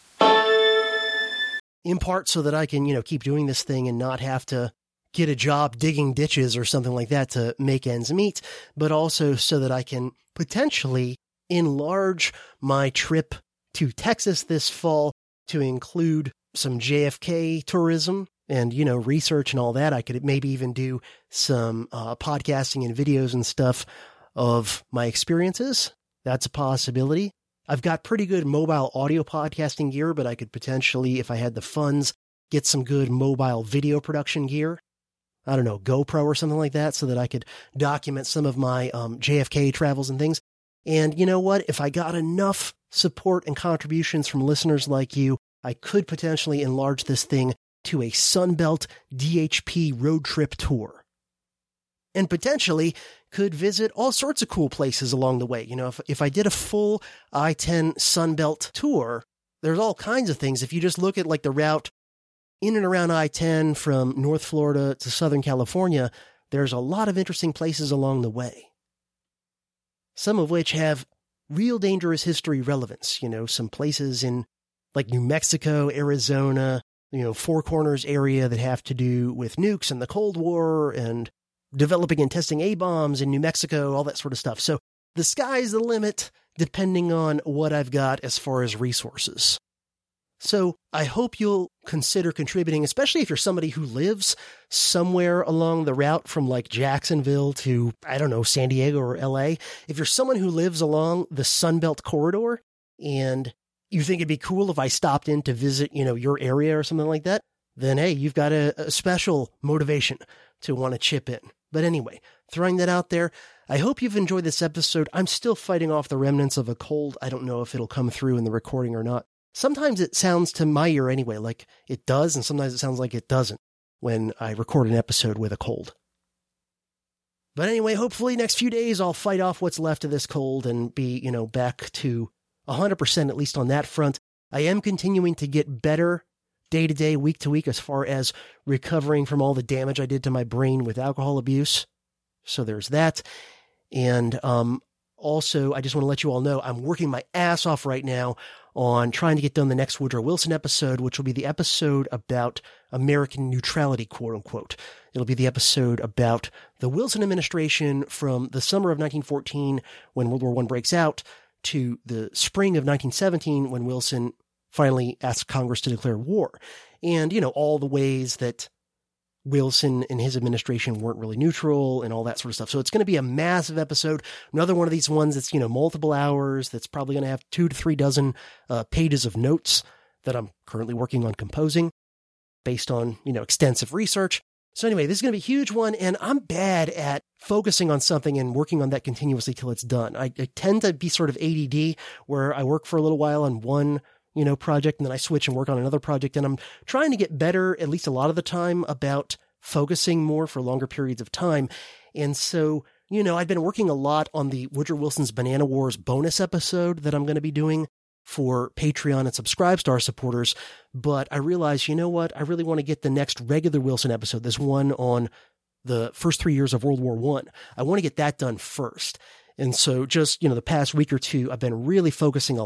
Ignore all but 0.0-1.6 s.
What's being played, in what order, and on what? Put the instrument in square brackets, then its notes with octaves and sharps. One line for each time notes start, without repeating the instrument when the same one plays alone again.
[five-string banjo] A3 [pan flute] A4 [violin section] A6